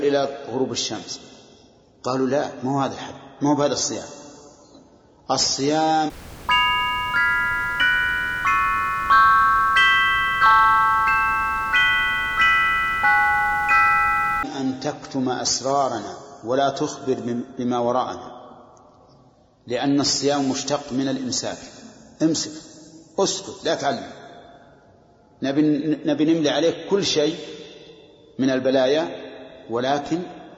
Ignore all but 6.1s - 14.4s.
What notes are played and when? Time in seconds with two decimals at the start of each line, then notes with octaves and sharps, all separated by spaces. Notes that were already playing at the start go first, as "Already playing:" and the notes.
6.49 B5 D#6 G#6 C#7 F7
7.14 F6 G#6 B6
7.80 F#6 A#6 D7 F#7
8.45 C#6 E6 A6 C7 D#7
9.10 C#6 E6 G6
9.76 G6 B6 E7 G7
10.41 A5 C#6 E6 G6
11.07 G6 C7 E7
11.73 F#6 B6 D#7 G7
12.37 E6 G6 B6 D#7 F#7
13.03 G#5 C#6 F#6 B6
13.69 E6 G6 B6 D#7